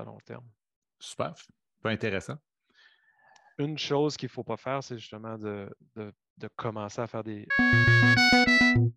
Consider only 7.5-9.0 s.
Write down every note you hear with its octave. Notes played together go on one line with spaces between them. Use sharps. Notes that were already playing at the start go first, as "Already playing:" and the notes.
Already playing: C#5
B3
A#2
A#2
B3
B3 F#5
B3
B3 E5
B3
A#2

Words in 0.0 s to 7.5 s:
long terme. Super, pas intéressant. Une chose qu'il ne faut pas faire, c'est justement de, commencer à faire des,